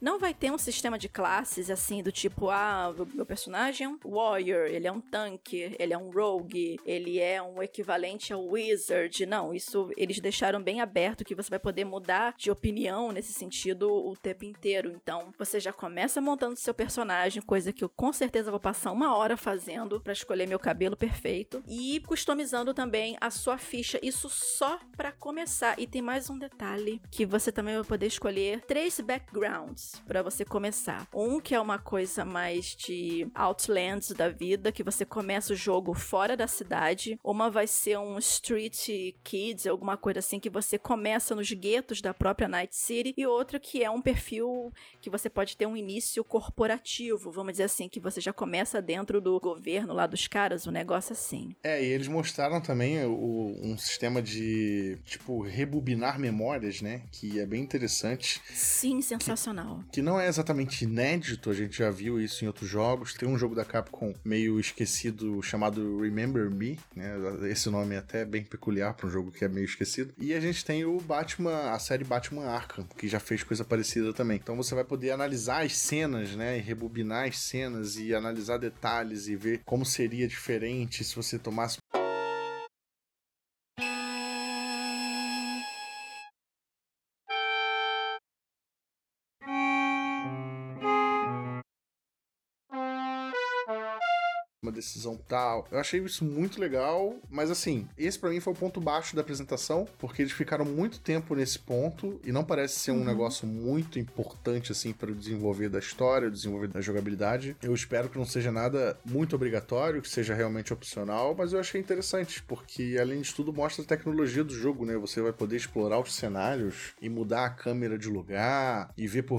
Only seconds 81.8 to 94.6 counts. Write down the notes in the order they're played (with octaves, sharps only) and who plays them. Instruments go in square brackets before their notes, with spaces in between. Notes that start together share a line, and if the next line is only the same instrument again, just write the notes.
[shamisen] C#3 E4 F#4 [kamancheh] A#4 A5
[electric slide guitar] B3 [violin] G#5 E7
[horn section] A4 G5
[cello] C#4 G5
C3
C4 G#4
B2
[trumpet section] C4
B4
A3
F5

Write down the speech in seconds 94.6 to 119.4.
uma decisão tal. Eu achei isso muito legal, mas assim, esse para mim foi o ponto baixo da apresentação, porque eles ficaram muito tempo nesse ponto e não parece ser um uhum. negócio muito importante assim para o desenvolver da história, o desenvolvimento da jogabilidade. Eu espero que não seja nada muito obrigatório, que seja realmente opcional, mas eu achei interessante, porque além de tudo mostra a tecnologia do jogo, né? Você vai poder explorar os cenários e mudar a câmera de lugar e ver por